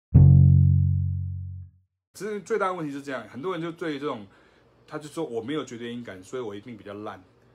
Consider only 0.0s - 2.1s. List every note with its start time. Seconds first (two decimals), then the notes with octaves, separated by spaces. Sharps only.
0.15 F#2 C#3 F#3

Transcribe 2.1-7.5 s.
其实最大的问题是这样，很多人就对于这种，他就说我没有绝对音感，所以我一定比较烂。